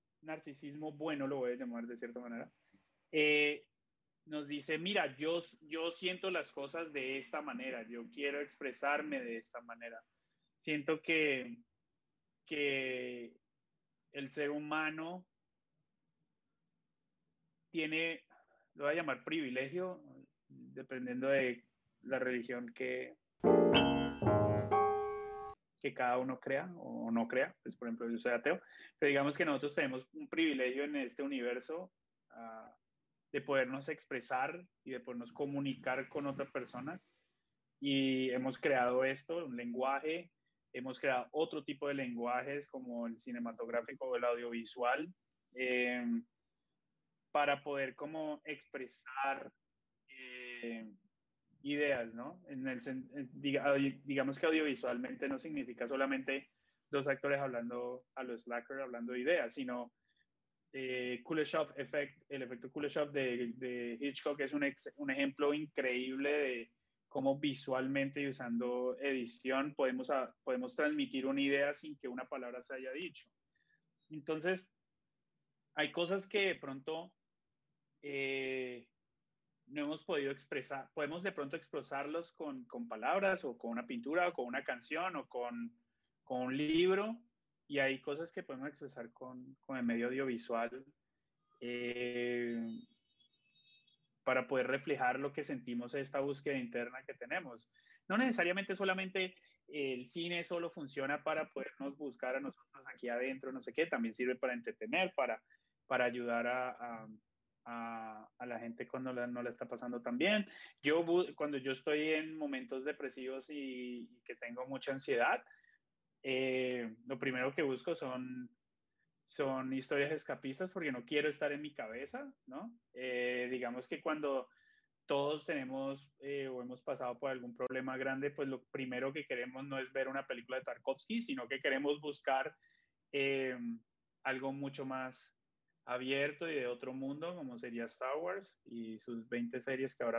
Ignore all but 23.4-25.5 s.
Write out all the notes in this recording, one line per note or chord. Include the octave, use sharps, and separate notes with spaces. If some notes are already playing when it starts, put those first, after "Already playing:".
F3 A3 A#3 D4 G4 G#4
C#2 A#3 E7 F#7 G7
D#1 G#2
G#4 G5 C#6